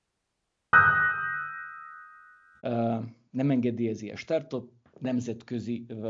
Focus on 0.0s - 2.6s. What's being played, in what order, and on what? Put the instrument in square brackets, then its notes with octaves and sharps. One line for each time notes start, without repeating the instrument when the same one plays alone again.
[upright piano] D#6 E6 F#6 G6 A#6